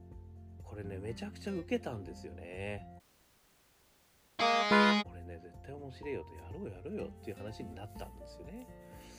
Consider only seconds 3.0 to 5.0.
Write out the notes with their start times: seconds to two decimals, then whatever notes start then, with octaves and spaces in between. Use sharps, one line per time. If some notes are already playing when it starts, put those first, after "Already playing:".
4.40 A#3 G#4 D#5
4.71 G#3 F4 B4 F5